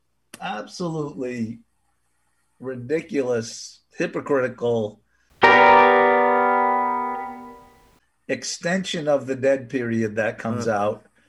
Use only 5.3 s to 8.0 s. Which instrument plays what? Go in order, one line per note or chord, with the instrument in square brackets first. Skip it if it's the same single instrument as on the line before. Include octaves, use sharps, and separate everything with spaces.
[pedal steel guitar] B3 G4 A#4 D5 A#5